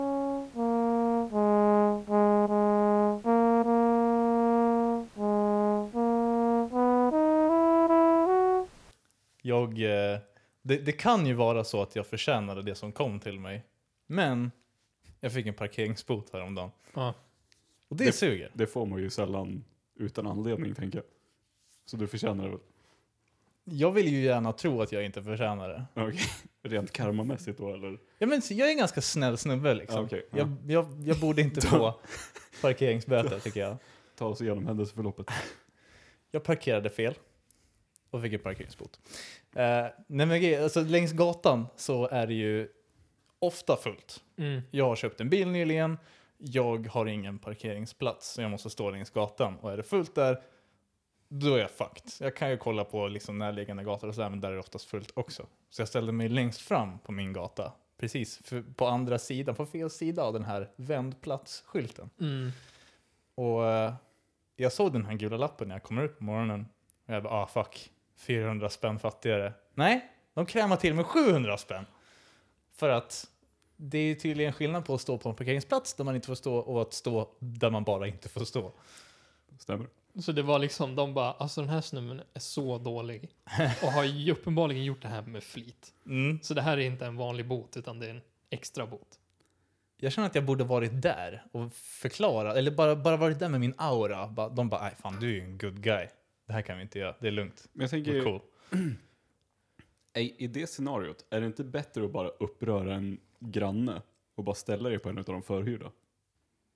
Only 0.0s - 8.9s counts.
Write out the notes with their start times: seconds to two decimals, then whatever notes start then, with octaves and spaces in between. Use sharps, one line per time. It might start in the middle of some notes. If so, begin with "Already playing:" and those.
Already playing: C#4
0.56 A#3
1.32 G#3
2.10 G#3
2.48 G#3
3.26 A#3
3.64 A#3
5.18 G#3
5.95 A#3
6.73 B3
7.11 D#4
7.49 E4
7.88 E4
8.26 F#4